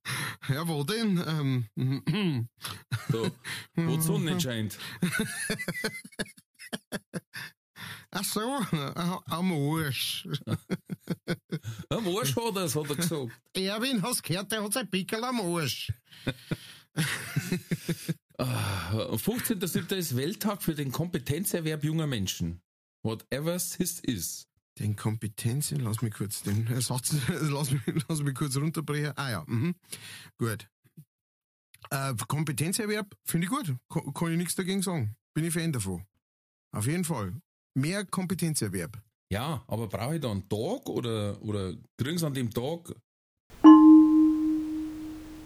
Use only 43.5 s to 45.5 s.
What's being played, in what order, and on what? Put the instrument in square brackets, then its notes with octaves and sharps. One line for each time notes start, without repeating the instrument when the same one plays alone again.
[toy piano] D#4 C6